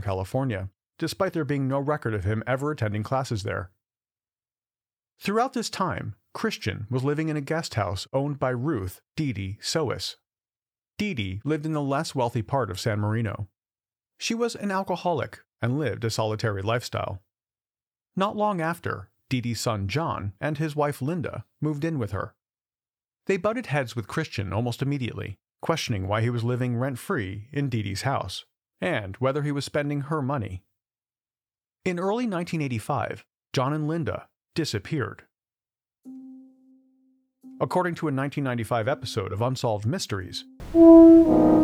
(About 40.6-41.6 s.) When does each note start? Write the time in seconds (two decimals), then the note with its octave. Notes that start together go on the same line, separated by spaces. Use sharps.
40.75 E4
41.25 A#2 F3 G#3 B3 D#4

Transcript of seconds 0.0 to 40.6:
California, despite there being no record of him ever attending classes there. Throughout this time, Christian was living in a guest house owned by Ruth Dee Sohus. Dee lived in the less wealthy part of San Marino. She was an alcoholic and lived a solitary lifestyle. Not long after, Dee's son John and his wife Linda moved in with her. They butted heads with Christian almost immediately, questioning why he was living rent free in Dee's house, and whether he was spending her money. In early 1985, John and Linda disappeared. According to a 1995 episode of Unsolved Mysteries,